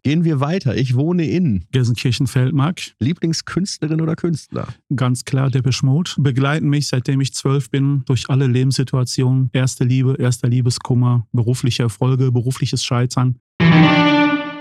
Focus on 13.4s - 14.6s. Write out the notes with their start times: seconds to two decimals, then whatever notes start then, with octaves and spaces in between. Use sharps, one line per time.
13.61 E3
13.72 D#3
13.83 D4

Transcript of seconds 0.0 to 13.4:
Gehen wir weiter. Ich wohne in Gelsenkirchen-Feldmark. Lieblingskünstlerin oder Künstler? Ganz klar Depeche Mode. Begleiten mich, seitdem ich zwölf bin, durch alle Lebenssituationen. Erste Liebe, erster Liebeskummer, berufliche Erfolge, berufliches Scheitern.